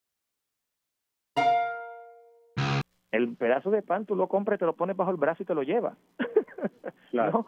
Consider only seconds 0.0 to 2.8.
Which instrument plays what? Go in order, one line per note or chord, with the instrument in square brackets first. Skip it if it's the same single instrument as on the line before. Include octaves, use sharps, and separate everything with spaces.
[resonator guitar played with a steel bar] A#4 F5 A#5
[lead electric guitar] C#2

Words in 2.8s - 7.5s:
El pedazo de pan tú lo compras, te lo pones bajo el brazo y te lo llevas. Claro.